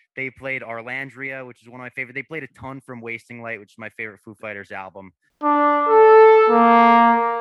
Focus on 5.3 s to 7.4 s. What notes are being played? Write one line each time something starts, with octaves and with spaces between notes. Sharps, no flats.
D4
A4
A#3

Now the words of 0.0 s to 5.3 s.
They played Arlandria, which is one of my favorite. They played a ton from Wasting Light, which is my favorite Foo Fighters album.